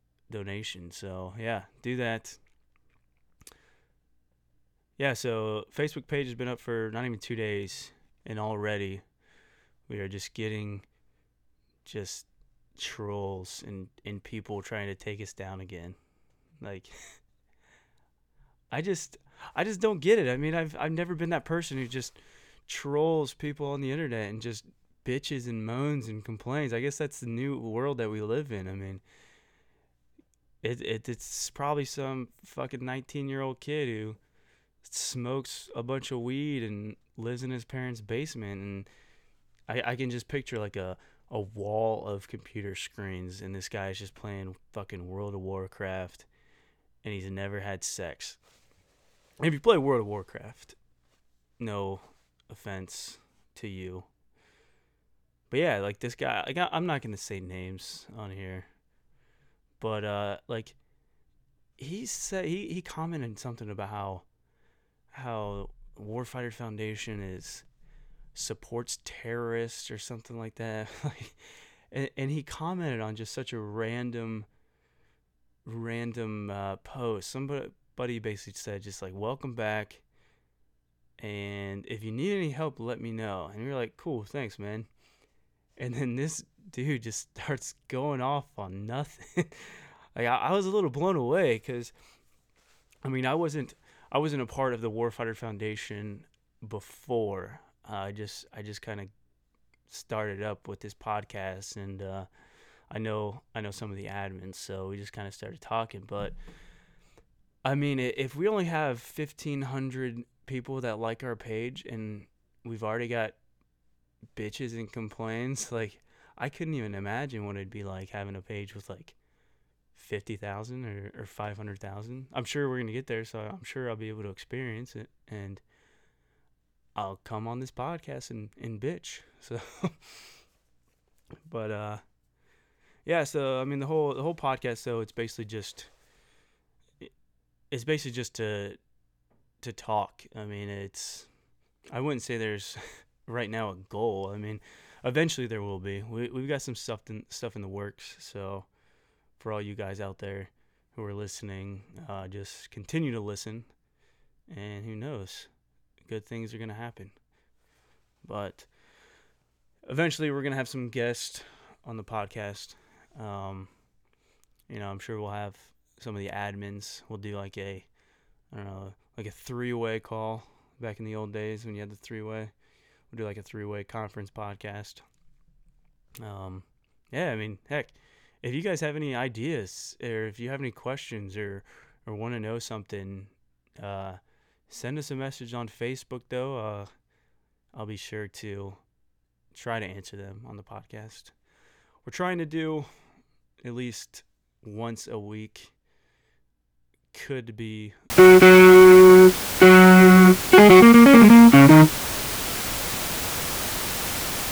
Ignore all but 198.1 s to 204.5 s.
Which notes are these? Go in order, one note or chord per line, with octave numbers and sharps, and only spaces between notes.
F#3 F#4
F#3 F#4
F#3 F#4
F#4
G#3 G#4
F#3 F#4
A#3
A#3
C#4
A#3
G#3
A#3
C#3 C#4
D#3 D#4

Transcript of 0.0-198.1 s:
donation. So yeah, do that. Yeah, so Facebook page has been up for not even two days, and already we are just getting just trolls and and people trying to take us down again. Like I just I just don't get it. I mean, I've I've never been that person who just trolls people on the internet and just bitches and moans and complains. I guess that's the new world that we live in. I mean, it, it it's probably some fucking 19-year-old kid who smokes a bunch of weed and lives in his parents' basement and I I can just picture like a a wall of computer screens and this guy is just playing fucking World of Warcraft and he's never had sex. If you play World of Warcraft, no offense to you. But yeah, like this guy, like I'm not gonna say names on here, but uh, like he said he he commented something about how how Warfighter Foundation is supports terrorists or something like that. and, and he commented on just such a random random uh, post. Somebody basically said just like welcome back. And if you need any help let me know. And you're like cool. Thanks man. And then this dude just starts going off on nothing. Like I, I was a little blown away because i mean i wasn't i wasn't a part of the warfighter foundation before. Uh, I just I just kind of started up with this podcast, and uh, I know I know some of the admins, so we just kind of started talking. But I mean, if we only have fifteen hundred people that like our page, and we've already got bitches and complaints, like I couldn't even imagine what it'd be like having a page with like fifty thousand or, or five hundred thousand. I'm sure we're gonna get there, so I'm sure I'll be able to experience it and I'll come on this podcast and, and bitch. So but uh yeah, so I mean the whole the whole podcast though it's basically just it's basically just to to talk. I mean it's I wouldn't say there's right now a goal. I mean eventually there will be. We we've got some stuff in, stuff in the works, so for all you guys out there who are listening, uh, just continue to listen, and who knows, good things are gonna happen. But eventually, we're gonna have some guests on the podcast. Um, you know, I'm sure we'll have some of the admins. We'll do like a, I don't know, like a three-way call back in the old days when you had the three-way. We'll do like a three-way conference podcast. Um, yeah, I mean, heck, if you guys have any ideas or if you have any questions or or want to know something, uh, send us a message on Facebook though. Uh, I'll be sure to try to answer them on the podcast. We're trying to do at least once a week. Could be